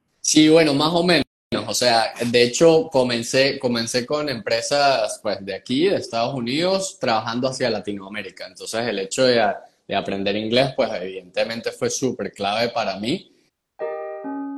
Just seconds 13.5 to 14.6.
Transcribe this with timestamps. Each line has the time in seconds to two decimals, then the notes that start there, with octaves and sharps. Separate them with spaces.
13.79 G4 A#4 D#5 G5
14.24 C#4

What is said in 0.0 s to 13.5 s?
Sí, bueno, más o menos. O sea, de hecho, comencé, comencé con empresas pues, de aquí, de Estados Unidos, trabajando hacia Latinoamérica. Entonces, el hecho de, de aprender inglés, pues evidentemente fue súper clave para mí,